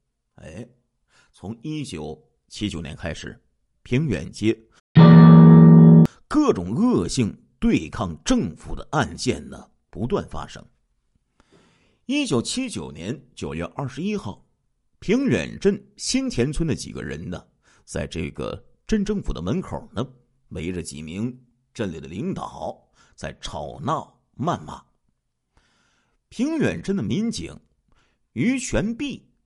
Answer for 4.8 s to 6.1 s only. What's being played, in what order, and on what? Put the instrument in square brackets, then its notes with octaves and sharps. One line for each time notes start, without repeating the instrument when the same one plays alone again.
[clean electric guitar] E3 F#3 A#3 G#4 A#4 D5